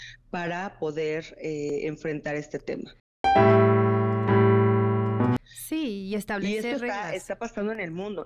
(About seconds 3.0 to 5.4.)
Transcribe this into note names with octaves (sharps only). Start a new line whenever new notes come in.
G5
A2 G3 E5
A2 G3
B2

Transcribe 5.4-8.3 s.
Sí, y establecer y esto reglas. Está, pasando en el mundo.